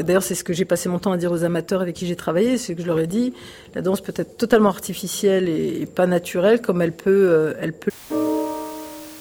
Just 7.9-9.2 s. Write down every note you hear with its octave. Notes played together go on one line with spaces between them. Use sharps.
D#4 A4 D5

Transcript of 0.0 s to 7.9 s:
D'ailleurs, c'est ce que j'ai passé mon temps à dire aux amateurs avec qui j'ai travaillé, c'est que je leur ai dit, la danse peut être totalement artificielle et, pas naturelle, comme elle peut, euh, elle peut